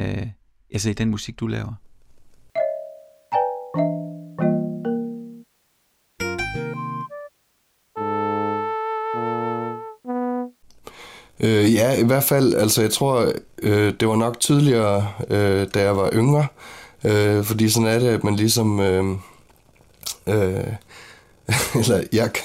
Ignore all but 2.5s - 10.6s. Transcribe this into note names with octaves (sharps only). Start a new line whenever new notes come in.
C#5 D#5 E5
B4 D5 G5 G#5 A#5
E3 D4 D#5 E5
E3 G3 A#3 F4 D#5
A#3 A#4
F#2 F4 A#4
G#1 G5
C3 D#3 A#3 A#4
C6
D5
G#2 A4
A#2
B3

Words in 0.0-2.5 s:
øh, altså i den musik, du laver?